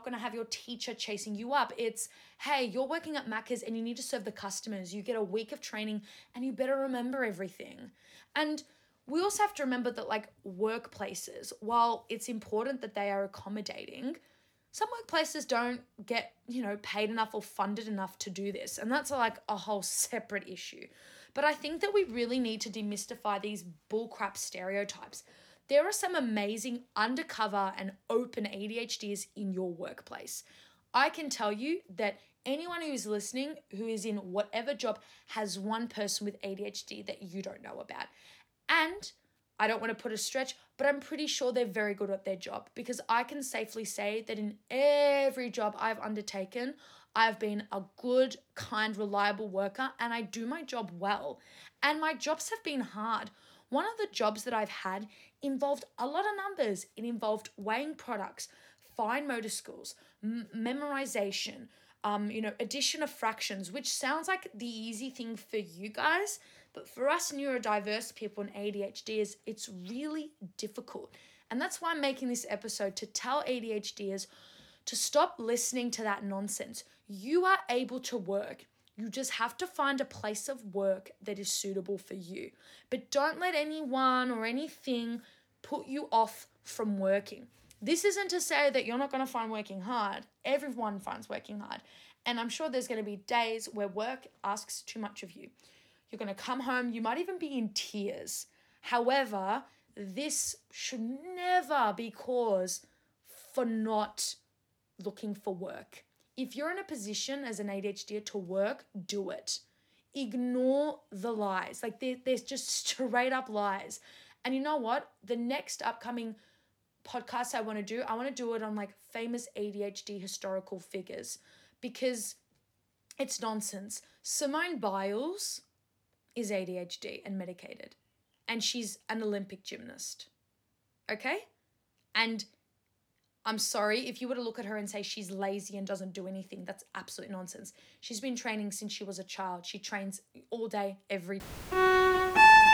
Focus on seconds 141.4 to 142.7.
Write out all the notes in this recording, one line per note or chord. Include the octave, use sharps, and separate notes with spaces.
F#4
A5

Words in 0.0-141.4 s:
going to have your teacher chasing you up. It's, hey, you're working at Macca's and you need to serve the customers. You get a week of training and you better remember everything. And we also have to remember that like workplaces, while it's important that they are accommodating, some workplaces don't get, you know, paid enough or funded enough to do this. And that's like a whole separate issue. But I think that we really need to demystify these bullcrap stereotypes. There are some amazing undercover and open ADHDs in your workplace. I can tell you that anyone who is listening who is in whatever job has one person with ADHD that you don't know about. And I don't want to put a stretch, but I'm pretty sure they're very good at their job because I can safely say that in every job I've undertaken, I've been a good, kind, reliable worker and I do my job well. And my jobs have been hard. One of the jobs that I've had involved a lot of numbers. It involved weighing products, fine motor skills, m- memorization, um, you know, addition of fractions, which sounds like the easy thing for you guys, but for us neurodiverse people and ADHD is it's really difficult. And that's why I'm making this episode to tell ADHDers to stop listening to that nonsense. You are able to work. You just have to find a place of work that is suitable for you. But don't let anyone or anything put you off from working. This isn't to say that you're not going to find working hard. Everyone finds working hard. And I'm sure there's going to be days where work asks too much of you. You're going to come home, you might even be in tears. However, this should never be cause for not looking for work. If you're in a position as an ADHD to work, do it. Ignore the lies. Like there's just straight up lies. And you know what? The next upcoming podcast I want to do, I want to do it on like famous ADHD historical figures because it's nonsense. Simone Biles is ADHD and medicated, and she's an Olympic gymnast. Okay? And I'm sorry if you were to look at her and say she's lazy and doesn't do anything. That's absolute nonsense. She's been training since she was a child. She trains all day, every